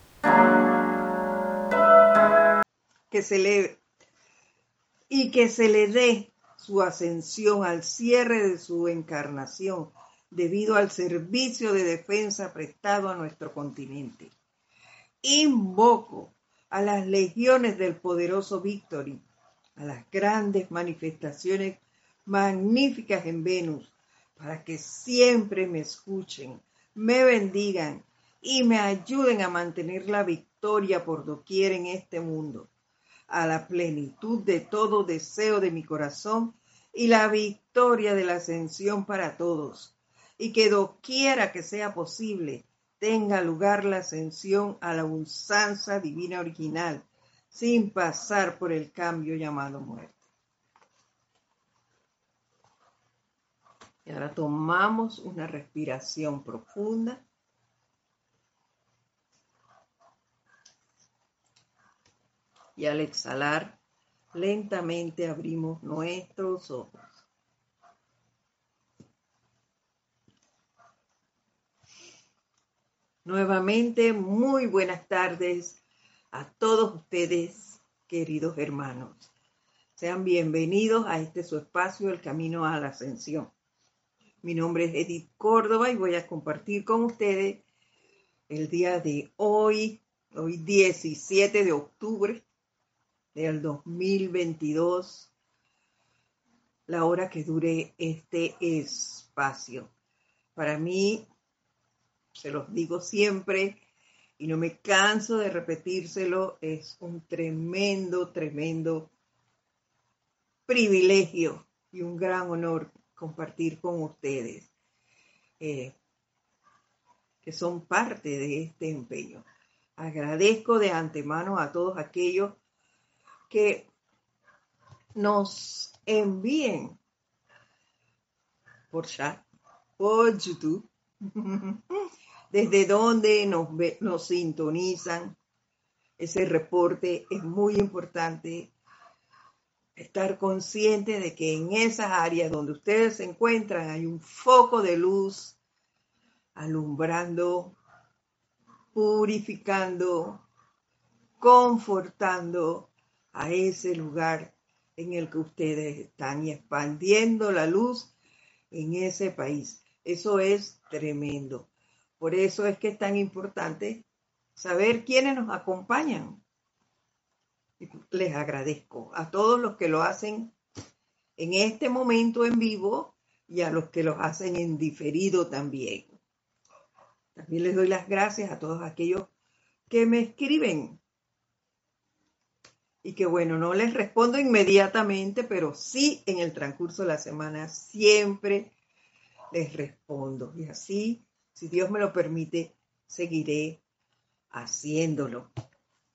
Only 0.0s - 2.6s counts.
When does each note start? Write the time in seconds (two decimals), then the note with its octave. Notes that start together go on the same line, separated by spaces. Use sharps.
0.24 F#3 G#3 A#3 D4
1.71 B4 E5
2.15 G#3 E4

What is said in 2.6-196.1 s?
Que se le y que se le dé su ascensión al cierre de su encarnación debido al servicio de defensa prestado a nuestro continente invoco a las legiones del poderoso Victory, a las grandes manifestaciones magníficas en Venus, para que siempre me escuchen, me bendigan y me ayuden a mantener la victoria por doquier en este mundo, a la plenitud de todo deseo de mi corazón y la victoria de la ascensión para todos, y que doquiera que sea posible, tenga lugar la ascensión a la usanza divina original, sin pasar por el cambio llamado muerte. Y ahora tomamos una respiración profunda. Y al exhalar, lentamente abrimos nuestros ojos. Nuevamente, muy buenas tardes a todos ustedes, queridos hermanos. Sean bienvenidos a este su espacio, el camino a la ascensión. Mi nombre es Edith Córdoba y voy a compartir con ustedes el día de hoy, hoy 17 de octubre del 2022, la hora que dure este espacio. Para mí, se los digo siempre y no me canso de repetírselo, es un tremendo, tremendo privilegio y un gran honor compartir con ustedes, eh, que son parte de este empeño. Agradezco de antemano a todos aquellos que nos envíen por chat, por YouTube, desde donde nos, nos sintonizan. Ese reporte es muy importante estar consciente de que en esas áreas donde ustedes se encuentran hay un foco de luz alumbrando, purificando, confortando a ese lugar en el que ustedes están y expandiendo la luz en ese país. Eso es tremendo. Por eso es que es tan importante saber quiénes nos acompañan les agradezco a todos los que lo hacen en este momento en vivo y a los que lo hacen en diferido también. También les doy las gracias a todos aquellos que me escriben. Y que bueno, no les respondo inmediatamente, pero sí en el transcurso de la semana siempre les respondo. Y así, si Dios me lo permite, seguiré haciéndolo.